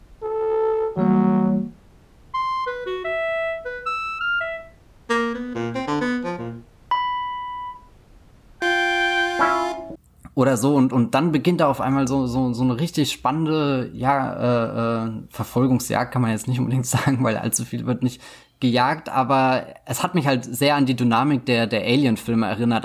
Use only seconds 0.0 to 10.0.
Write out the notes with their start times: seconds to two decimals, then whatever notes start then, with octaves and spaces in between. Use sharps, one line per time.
0.23 A4
0.97 E3 F#3 G3 A#3
2.34 C6
2.66 B4
2.86 F#4
3.05 E5
3.65 B4
3.86 E6
4.21 F6
4.41 E5
5.10 A#3
5.34 B3
5.54 A#2
5.75 C4
5.87 D3
6.01 B3
6.24 F3
6.38 A#2
6.91 B5
8.62 F4 G5
9.39 C#4 E4 E5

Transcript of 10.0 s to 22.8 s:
oder so. Und und dann beginnt da auf einmal so so so eine richtig spannende ja äh, äh, Verfolgungsjagd kann man jetzt nicht unbedingt sagen weil allzu viel wird nicht gejagt. Aber es hat mich halt sehr an die Dynamik der der Alien Filme erinnert.